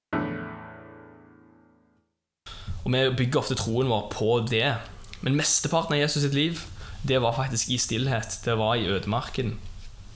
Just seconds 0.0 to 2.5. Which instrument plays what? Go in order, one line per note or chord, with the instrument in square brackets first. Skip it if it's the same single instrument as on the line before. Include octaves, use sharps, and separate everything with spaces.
[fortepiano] E2 A2 D3 A3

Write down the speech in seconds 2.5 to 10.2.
Og vi bygger ofte troen vår på det. Men mesteparten av Jesus sitt liv det var faktisk i stillhet. Det var i ødemarken.